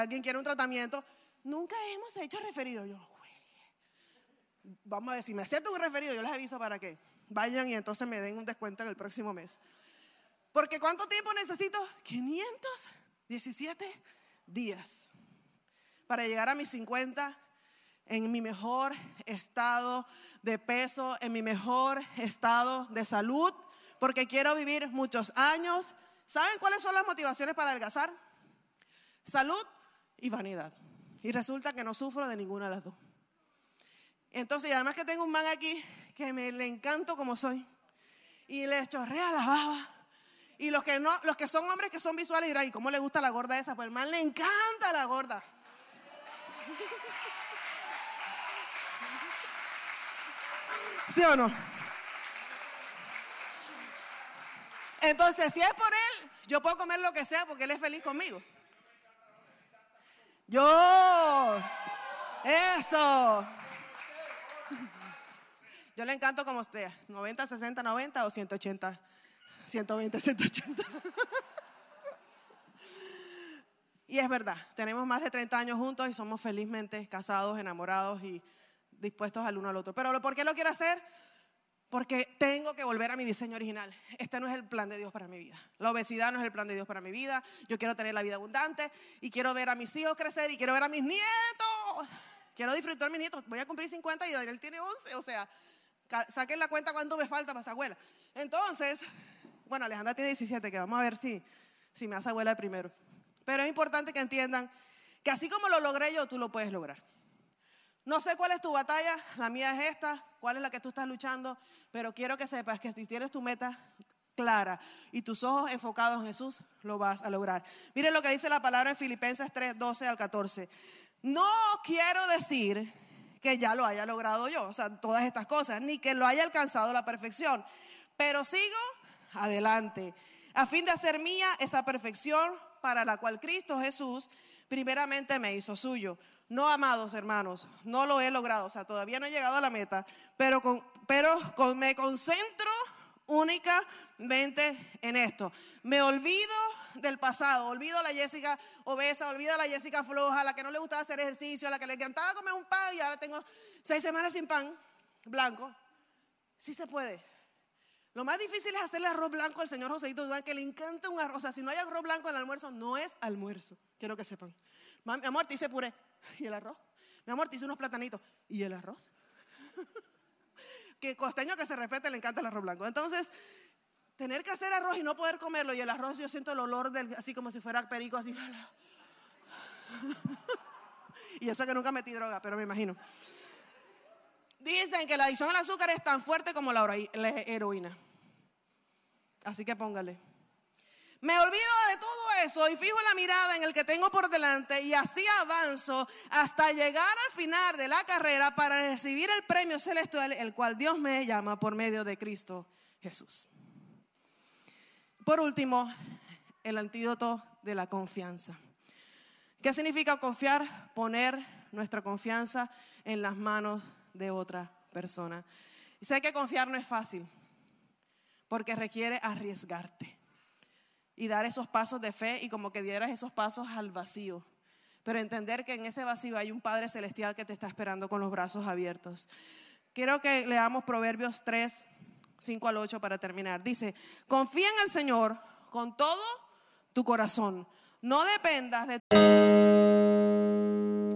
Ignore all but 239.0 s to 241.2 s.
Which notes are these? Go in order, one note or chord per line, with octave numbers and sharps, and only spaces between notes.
G#2 D#4